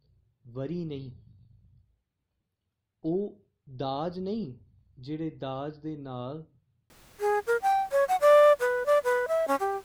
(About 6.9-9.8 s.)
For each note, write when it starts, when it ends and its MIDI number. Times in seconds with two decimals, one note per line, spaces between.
7.20 7.39 68
7.47 7.57 70
7.62 7.82 79
7.92 8.04 73
8.09 8.16 78
8.21 8.53 74
8.60 8.86 71
8.86 8.99 74
9.04 9.26 71
9.28 9.48 76
9.48 9.56 61
9.60 9.77 67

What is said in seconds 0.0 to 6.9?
ਵਰੀ ਨਹੀਂ। ਉਹ ਦਾਜ ਨਹੀਂ, ਜਿਹੜੇ ਦਾਜ ਦੇ ਨਾਲ